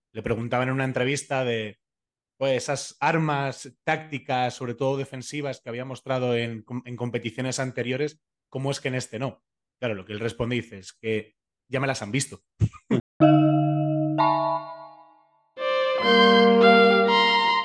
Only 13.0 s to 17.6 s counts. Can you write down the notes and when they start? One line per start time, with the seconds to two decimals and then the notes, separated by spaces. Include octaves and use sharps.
13.20 D3 D#4 D#5 F5
14.18 E5 G#5 A5 B5 C#6
15.59 C5 D5
16.01 G3 A#3 C6 G6
16.61 G4 F5
17.07 A#5 C6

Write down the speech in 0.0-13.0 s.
le preguntaban en una entrevista de pues esas armas tácticas, sobre todo defensivas, que había mostrado en, competiciones anteriores, ¿cómo es que en este no? Claro, lo que él responde dice es que ya me las han visto.